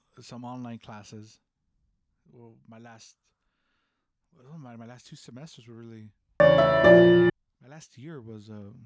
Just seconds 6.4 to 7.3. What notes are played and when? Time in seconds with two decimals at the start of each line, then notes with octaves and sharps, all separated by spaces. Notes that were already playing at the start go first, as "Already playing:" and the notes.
Already playing: E2 C#3 E3 C#5 D5
6.58 E5
6.83 A#2 F3 D5